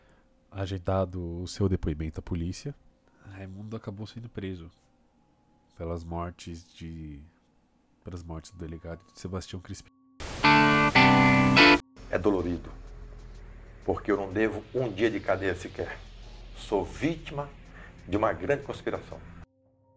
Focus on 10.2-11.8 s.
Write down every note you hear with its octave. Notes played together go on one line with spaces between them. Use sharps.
D3 A3 D4
G2 C3 B3 D4
D4 F4 A4 B4 E5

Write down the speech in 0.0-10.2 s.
agendado o seu depoimento à polícia. Raimundo acabou sendo preso pelas mortes de pelas mortes do delegado Sebastião Crispim.